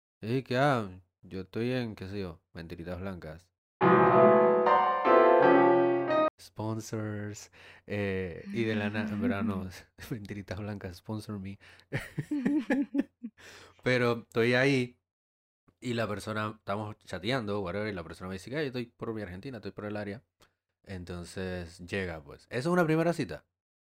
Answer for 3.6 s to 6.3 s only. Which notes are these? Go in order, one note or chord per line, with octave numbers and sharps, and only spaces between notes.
A#1 C3 E3 F#3 G#3
F#3 G#3 A3 B3 E4
C5 D5 F#5 A#5 C6
B3 C4 E4 F4 G4 A4
C3 F3 C#4 G4
D#4 D#5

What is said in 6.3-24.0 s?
Sponsors. eh, y de la nada, en verdad no, mentiritas blancas, sponsor me. Pero estoy ahí y la persona, estamos chateando, whatever, y la persona me dice que "Ah, yo estoy por mi Argentina, estoy por el área. Entonces llega, pues. ¿Eso es una primera cita?